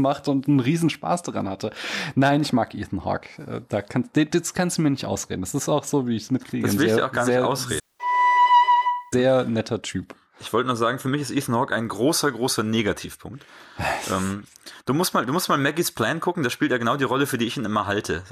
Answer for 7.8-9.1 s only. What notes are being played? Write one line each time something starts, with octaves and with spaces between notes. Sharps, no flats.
B5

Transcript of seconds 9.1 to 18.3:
Sehr netter Typ. Ich wollte nur sagen, für mich ist Ethan Hawke ein großer, großer Negativpunkt. ähm, du musst mal, du musst mal Maggie's Plan gucken, da spielt er genau die Rolle, für die ich ihn immer halte.